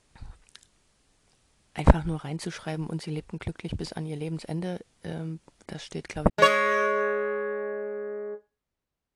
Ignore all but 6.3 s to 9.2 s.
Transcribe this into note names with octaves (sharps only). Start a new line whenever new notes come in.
G#3 C#5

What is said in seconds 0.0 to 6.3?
einfach nur reinzuschreiben und sie lebten glücklich bis an ihr Lebensende, ähm, das steht, glaube